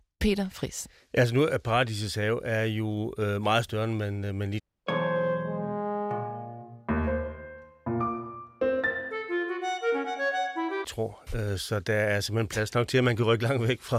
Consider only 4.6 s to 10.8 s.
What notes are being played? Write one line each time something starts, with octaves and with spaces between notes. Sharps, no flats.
B1 E2 C5 C#5
G#3
A#2
D#2
C5
A#2
D6
C4
A6
A4
F4
F#4
F#5
A#4
C#4
F#5
C#5
F#5
E4
G4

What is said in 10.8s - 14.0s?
tror. Øh, så der er simpelthen plads nok til, at man kan rykke langt væk fra